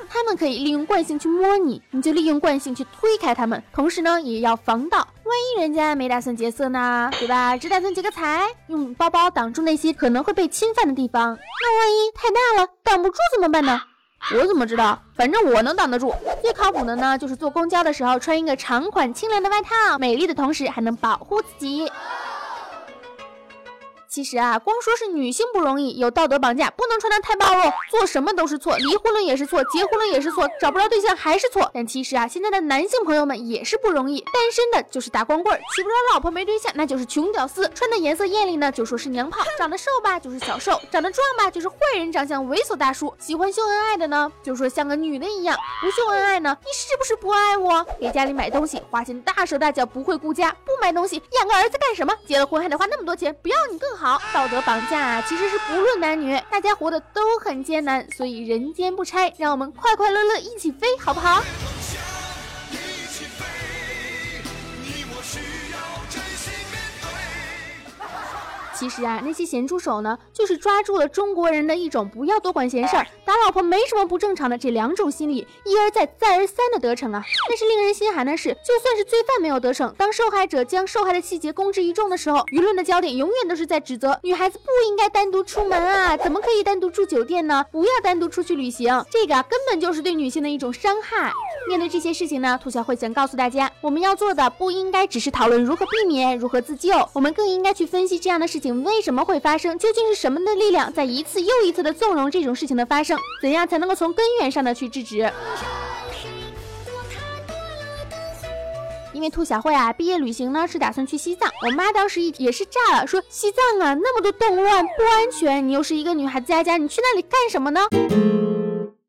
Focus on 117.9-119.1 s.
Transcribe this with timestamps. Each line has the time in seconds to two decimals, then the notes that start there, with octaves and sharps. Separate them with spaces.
117.92 A#3 E4 G4 A#4
118.09 F3 G#3 A3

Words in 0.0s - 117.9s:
他们可以利用惯性去摸你，你就利用惯性去推开他们，同时呢，也要防盗，万一人家没打算劫色呢，对吧？只打算劫个财，用包包挡住那些可能会被侵犯的地方，那万一太大了，挡不住怎么办呢？我怎么知道？反正我能挡得住。最靠谱的呢，就是坐公交的时候穿一个长款清凉的外套，美丽的同时还能保护自己。其实啊，光说是女性不容易，有道德绑架，不能穿的太暴露，做什么都是错，离婚了也是错，结婚了也是错，找不着对象还是错。但其实啊，现在的男性朋友们也是不容易，单身的就是大光棍，娶不着老婆没对象，那就是穷屌丝。穿的颜色艳丽呢，就说是娘炮；长得瘦吧，就是小瘦；长得壮吧，就是坏人长相，猥琐大叔。喜欢秀恩爱的呢，就说像个女的一样；不秀恩爱呢，你是不是不爱我？给家里买东西花钱大手大脚，不会顾家；不买东西养个儿子干什么？结了婚还得花那么多钱，不要你更好。好，道德绑架啊，其实是不论男女，大家活的都很艰难，所以人间不拆，让我们快快乐乐一起飞，好不好？其实啊，那些咸猪手呢，就是抓住了中国人的一种不要多管闲事儿，打老婆没什么不正常的这两种心理，一而再，再而三的得逞啊。但是令人心寒的是，就算是罪犯没有得逞，当受害者将受害的细节公之于众的时候，舆论的焦点永远都是在指责女孩子不应该单独出门啊，怎么可以单独住酒店呢？不要单独出去旅行，这个啊根本就是对女性的一种伤害。面对这些事情呢，兔小慧想告诉大家，我们要做的不应该只是讨论如何避免、如何自救，我们更应该去分析这样的事情。为什么会发生？究竟是什么的力量在一次又一次的纵容这种事情的发生？怎样才能够从根源上的去制止？因为兔小慧啊，毕业旅行呢是打算去西藏。我妈当时一也是炸了，说西藏啊那么多动乱不安全，你又是一个女孩子家家，你去那里干什么呢？